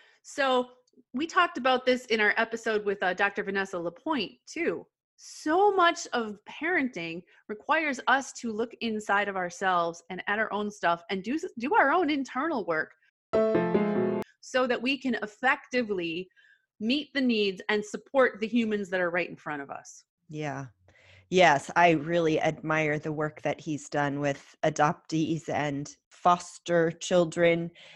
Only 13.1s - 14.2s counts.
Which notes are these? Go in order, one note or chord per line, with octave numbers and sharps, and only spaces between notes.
A3 E5
F3
G#3
B2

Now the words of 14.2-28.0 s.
so that we can effectively meet the needs and support the humans that are right in front of us. Yeah. Yes, I really admire the work that he's done with adoptees and foster children